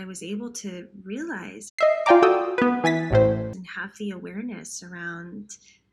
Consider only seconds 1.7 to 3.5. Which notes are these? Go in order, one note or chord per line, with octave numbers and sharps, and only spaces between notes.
D#5 E5 C7
F4 D5 G5 G#5 A#5 D6
F#4 A4 G5 D#6 E6
B3 B4
E3 G#5 A6 B6
A1 A2 C5